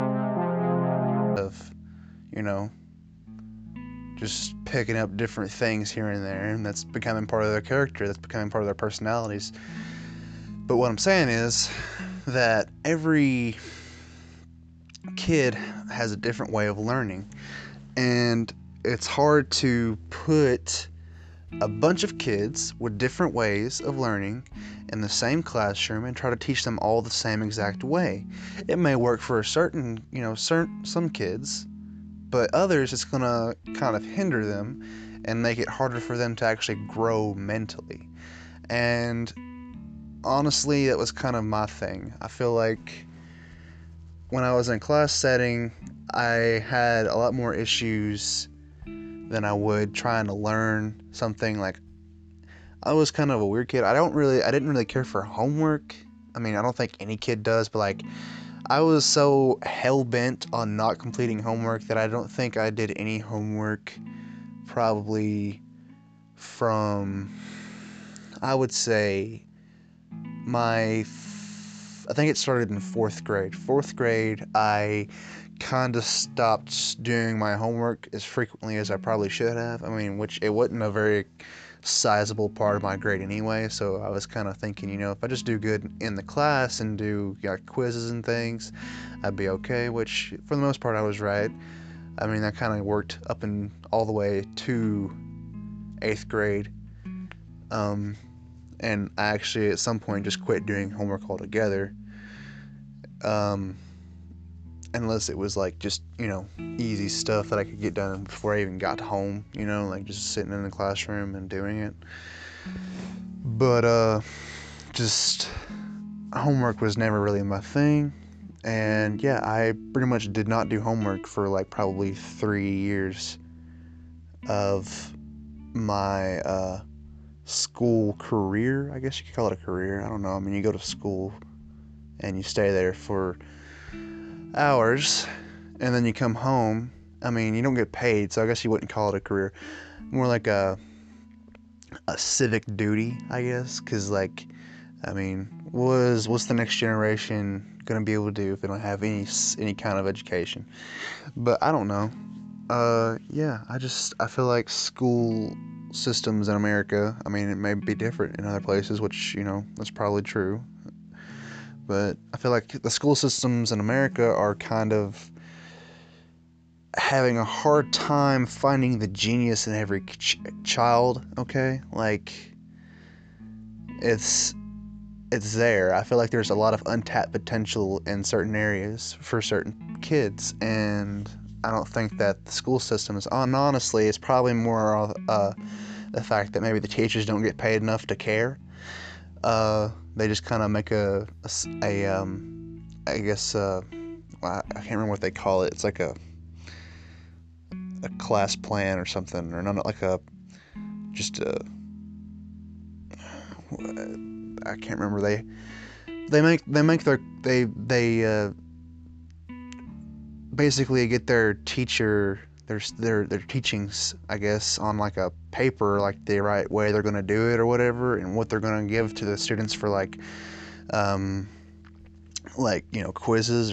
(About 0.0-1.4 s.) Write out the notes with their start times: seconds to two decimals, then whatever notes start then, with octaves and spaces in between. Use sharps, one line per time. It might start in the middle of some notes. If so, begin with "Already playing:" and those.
Already playing: C3 G#3
0.14 C3
0.36 F3
0.58 G#3
0.80 C3
1.01 C3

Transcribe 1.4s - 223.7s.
of you know just picking up different things here and there, and that's becoming part of their character, that's becoming part of their personalities. But what I'm saying is that every kid has a different way of learning, and it's hard to put a bunch of kids with different ways of learning in the same classroom and try to teach them all the same exact way. It may work for a certain, you know, certain some kids, but others it's going to kind of hinder them and make it harder for them to actually grow mentally. And honestly, that was kind of my thing. I feel like when I was in class setting, I had a lot more issues than I would trying to learn something like I was kind of a weird kid. I don't really I didn't really care for homework. I mean, I don't think any kid does, but like I was so hell bent on not completing homework that I don't think I did any homework probably from I would say my I think it started in 4th grade. 4th grade I kind of stopped doing my homework as frequently as I probably should have. I mean, which it wasn't a very sizable part of my grade anyway. So I was kind of thinking, you know, if I just do good in the class and do like, quizzes and things, I'd be okay. Which for the most part, I was right. I mean, that kind of worked up and all the way to eighth grade. Um, and I actually at some point just quit doing homework altogether. Um, unless it was like just you know easy stuff that I could get done before I even got home. You know, like just sitting in the classroom and doing it. But uh, just homework was never really my thing. And yeah, I pretty much did not do homework for like probably three years of my uh, school career. I guess you could call it a career. I don't know. I mean, you go to school and you stay there for hours and then you come home. I mean, you don't get paid, so I guess you wouldn't call it a career. More like a a civic duty, I guess, cuz like I mean, was what's the next generation going to be able to do if they don't have any any kind of education? But I don't know. uh, yeah, I just I feel like school systems in America. I mean, it may be different in other places, which you know that's probably true. But I feel like the school systems in America are kind of having a hard time finding the genius in every ch- child. Okay, like it's it's there. I feel like there's a lot of untapped potential in certain areas for certain kids, and I don't think that the school system is. And honestly, it's probably more uh, the fact that maybe the teachers don't get paid enough to care. Uh, they just kind of make a, a, a um, I guess, uh, I can't remember what they call it. It's like a a class plan or something, or not like a just a I can't remember they they make they make their they they uh, basically get their teacher their their their teachings I guess on like a paper like the right way they're gonna do it or whatever and what they're gonna give to the students for like um like you know quizzes